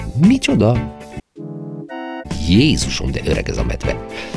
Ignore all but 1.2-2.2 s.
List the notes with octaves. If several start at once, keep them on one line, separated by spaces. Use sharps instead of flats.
D3 E3 G#3
C4 E4 F#5 A#5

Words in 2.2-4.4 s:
Jézusom, de öreg ez a medve.